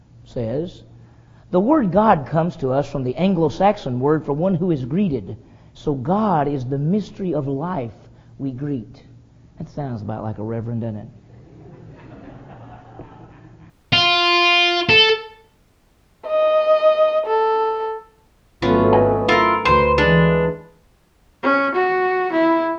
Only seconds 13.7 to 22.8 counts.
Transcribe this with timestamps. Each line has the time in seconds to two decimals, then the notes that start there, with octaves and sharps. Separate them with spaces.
13.93 F4
14.89 A4
16.27 D#5
17.26 A4
18.62 G#1 F#3 A3 B3 C#4 F4
18.92 B4 D#5 G#5
19.29 E4 F4 A4 A#4
19.65 D2 B4 C5
19.98 E3 G#3 D4
21.43 C#4
21.74 F#4
22.32 E4